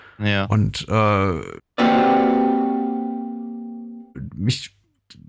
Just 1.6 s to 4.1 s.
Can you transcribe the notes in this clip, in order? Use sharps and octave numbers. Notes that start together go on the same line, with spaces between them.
A#3 C4 F#4 G4 B4 D5